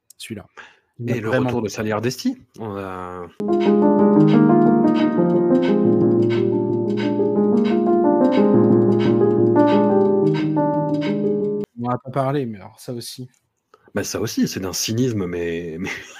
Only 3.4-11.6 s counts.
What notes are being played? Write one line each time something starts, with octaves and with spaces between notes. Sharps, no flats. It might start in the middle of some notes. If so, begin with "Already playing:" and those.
Already playing: G#3
F4
G#3
D4
G#3
D#3
A#3
F4
A#3
D#4
D#4
F3
F3
C4
G#3
A#2
A#2
A#2
G3
D4
A#2
G#3
D4
G#4
G#3
A#3
F4
F4
D4
C4
G#3
A#2
A#2
G#3
A#2
G#4
A#2
D4
G#3
G4
G4
D#3
D#3
D4
D#3
D4
G#3
G#4
G#3